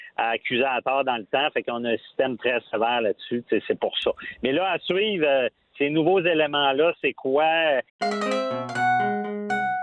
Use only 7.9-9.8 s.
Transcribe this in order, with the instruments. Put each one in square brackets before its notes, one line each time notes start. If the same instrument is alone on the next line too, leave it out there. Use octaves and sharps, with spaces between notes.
[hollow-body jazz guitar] G#3 [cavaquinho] F5
[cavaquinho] E5
[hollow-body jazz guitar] C4 [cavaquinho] D#5
[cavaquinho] E5
[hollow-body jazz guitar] B2
[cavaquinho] F5
[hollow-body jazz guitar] B2 [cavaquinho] F#5
[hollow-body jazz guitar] G#3
G#3
[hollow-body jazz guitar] C2 [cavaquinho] F#5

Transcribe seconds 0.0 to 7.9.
à tort dans le temps. Fait qu'on a un système très sévère là-dessus. C'est pour ça. Mais là, à suivre, euh, ces nouveaux éléments-là, c'est quoi?